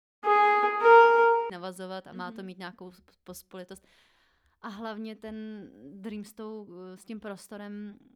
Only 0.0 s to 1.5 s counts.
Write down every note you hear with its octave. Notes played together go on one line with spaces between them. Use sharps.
G#4
A#4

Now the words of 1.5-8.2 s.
navazovat a má to Mhm. mít nějakou sp- pospolitost. A hlavně ten Dream s, tou, s tím prostorem